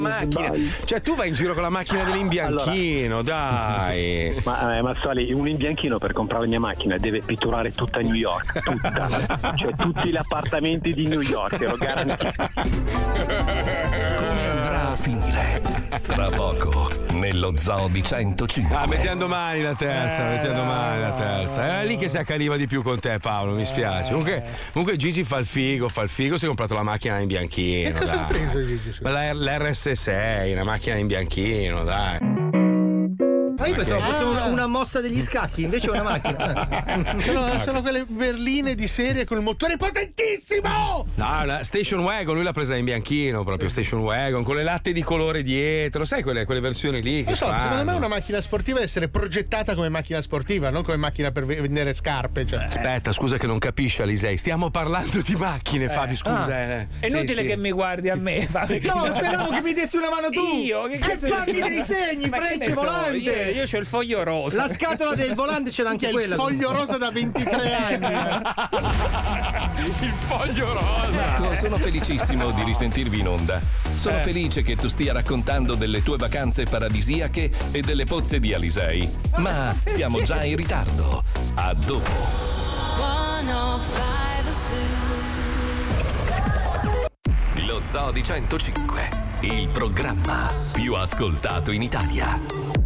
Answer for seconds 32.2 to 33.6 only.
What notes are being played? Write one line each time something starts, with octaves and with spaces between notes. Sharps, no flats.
C3 G#3 B3
D#3 F#4
F#3 D#4 B4 C#5
C4 F4 B4 C#5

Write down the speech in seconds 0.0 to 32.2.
mi macchina. sbagli? Cioè, tu vai in giro con la macchina dell'imbianchino, dai. Ma eh, Mazzoli, un imbianchino per comprare la mia macchina deve pitturare tutta New York, tutta, cioè tutti gli appartamenti di New York, te lo garantisco. Come andrà a finire? Tra poco, nello Zoo di 105. Ah, mettiamo domani la terza, mettiamo domani la terza. Era lì che si accaniva di più con te, Paolo. Mi spiace. Comunque, comunque Gigi fa il figo, fa il figo. Si è comprato la macchina in bianchino. E cosa dai. hai preso, Gigi? la- L'RS6, una macchina in bianchino, dai.